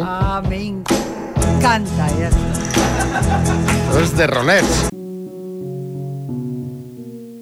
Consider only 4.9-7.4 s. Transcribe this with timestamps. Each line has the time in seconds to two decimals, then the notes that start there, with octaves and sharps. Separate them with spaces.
4.92 F#3
5.26 F#3
5.61 C#3
5.94 C#3
6.29 B2
6.62 B2
6.97 A#3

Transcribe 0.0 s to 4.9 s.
Ah, me encanta. ya está. Es de Ronets.